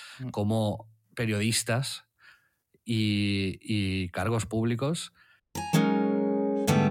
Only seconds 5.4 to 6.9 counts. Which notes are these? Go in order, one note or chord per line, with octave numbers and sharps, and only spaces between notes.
G#5 A#5
F#3 G#3 C#4 D#4 A#4
G#2 D3 G3 A3 B3